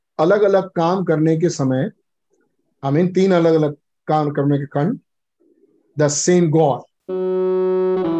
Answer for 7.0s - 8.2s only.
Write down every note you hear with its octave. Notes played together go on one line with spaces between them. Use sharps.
F#3
F#3
E3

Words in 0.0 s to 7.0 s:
अलग अलग काम करने के समय हमें तीन अलग अलग काम करने के खंड द सेम गॉड